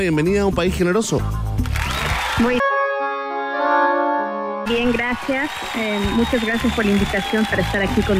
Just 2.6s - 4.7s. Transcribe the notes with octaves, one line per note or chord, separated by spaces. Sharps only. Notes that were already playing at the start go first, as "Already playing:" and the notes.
Already playing: C#5
G#4
C#4
F4
D5
D4 C#5
D4
G#3
G#3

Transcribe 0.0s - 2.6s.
Bienvenida a Un País Generoso. Muy